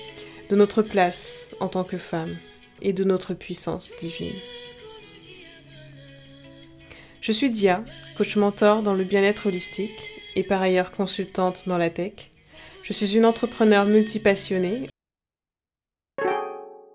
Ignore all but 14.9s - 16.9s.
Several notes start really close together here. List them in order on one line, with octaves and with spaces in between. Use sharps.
C#5 A4 F#4 G5 G#4